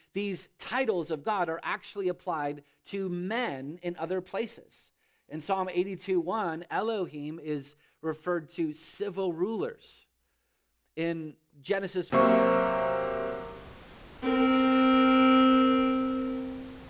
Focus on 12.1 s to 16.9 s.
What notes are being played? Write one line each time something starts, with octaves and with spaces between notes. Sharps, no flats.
C3 F#3 A#3 C5 E5 C#6
C4 A#4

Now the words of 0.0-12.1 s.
these titles of God are actually applied to men in other places. In Psalm 82 1, Elohim is referred to civil rulers. In Genesis